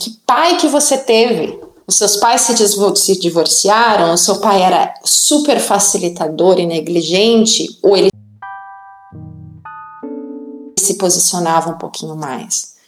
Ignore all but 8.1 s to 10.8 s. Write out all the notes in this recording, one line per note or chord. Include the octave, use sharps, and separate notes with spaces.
G#2
G5 B5 D6 G6
F#2 A#2 D#3
A5 D#6 F#6
B3 C#4 D4 A4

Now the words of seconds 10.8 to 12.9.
se posicionava um pouquinho mais.